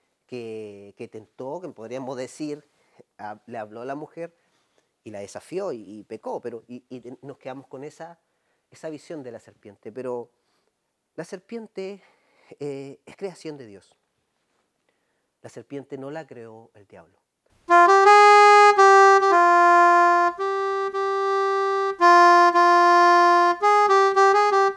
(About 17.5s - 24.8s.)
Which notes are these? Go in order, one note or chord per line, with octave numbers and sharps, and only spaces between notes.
F4
G4
G#4
G4
G4
F4
G4
G4
F4
F4
G#4
G4
G4
G#4
G4